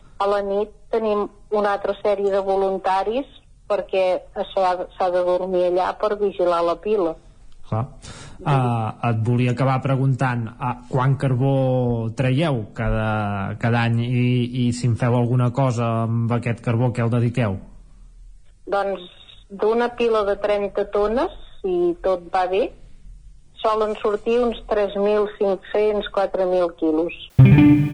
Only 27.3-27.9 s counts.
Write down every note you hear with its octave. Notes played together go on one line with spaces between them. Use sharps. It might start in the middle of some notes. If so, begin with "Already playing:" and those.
C3
G3
D3
D4